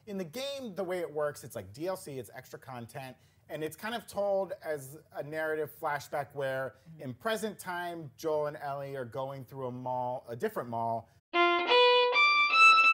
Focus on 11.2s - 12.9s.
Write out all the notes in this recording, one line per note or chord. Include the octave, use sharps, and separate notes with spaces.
F4
B4
D6
E6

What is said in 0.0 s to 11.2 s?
In the game, the way it works, it's like DLC. It's extra content, and it's kind of told as a narrative flashback where, mm-hmm. in present time, Joel and Ellie are going through a mall, a different mall.